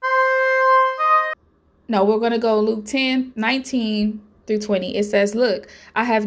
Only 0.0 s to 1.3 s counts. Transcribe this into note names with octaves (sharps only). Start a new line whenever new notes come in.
C5
D#5